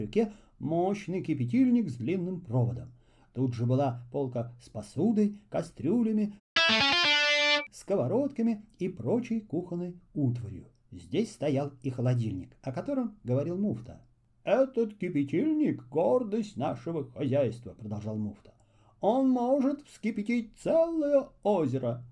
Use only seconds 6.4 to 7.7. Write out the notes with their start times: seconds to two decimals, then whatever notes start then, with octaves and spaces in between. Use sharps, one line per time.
6.57 E4
6.69 A3
6.81 C#4
6.93 F4
7.05 D4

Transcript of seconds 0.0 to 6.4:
крюке мощный кипятильник с длинным проводом. Тут же была полка с посудой, кастрюлями,